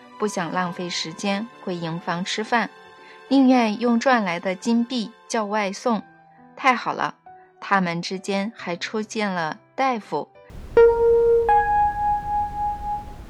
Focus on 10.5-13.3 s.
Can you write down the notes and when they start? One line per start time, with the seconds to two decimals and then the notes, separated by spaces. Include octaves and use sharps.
10.77 A#4
11.49 G#5